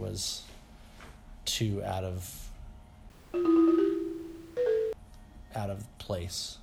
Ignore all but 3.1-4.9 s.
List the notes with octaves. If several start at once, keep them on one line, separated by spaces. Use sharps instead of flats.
F4
E4
E4
F4
G4
B4
A4